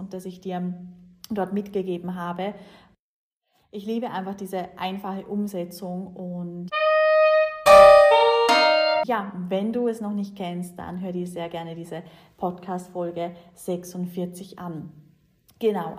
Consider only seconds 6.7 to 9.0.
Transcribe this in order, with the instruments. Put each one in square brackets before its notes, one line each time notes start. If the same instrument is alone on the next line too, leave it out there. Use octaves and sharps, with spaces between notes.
[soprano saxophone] D#5
[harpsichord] D5 [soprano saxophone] D#5 [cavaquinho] G5 D6
[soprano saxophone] A#4
[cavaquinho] D#4 [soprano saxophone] F5